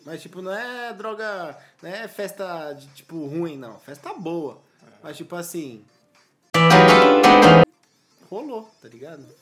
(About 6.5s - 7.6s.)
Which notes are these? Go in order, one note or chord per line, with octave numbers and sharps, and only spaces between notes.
E3 D5 E5
F#3 G#3 D#4 F4 G4 B4
C#4 F4 A4 B4 E5 A5
D4
G#3 B3 C4 D4 D#4 A4
E3 F3 B3 C#4 D#4 C5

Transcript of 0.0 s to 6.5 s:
Mas, tipo, não é droga. Não é festa de, tipo, ruim, não. Festa boa. Mas, tipo assim.